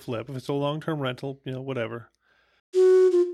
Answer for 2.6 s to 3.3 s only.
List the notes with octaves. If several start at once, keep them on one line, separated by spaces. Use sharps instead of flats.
F#4
F4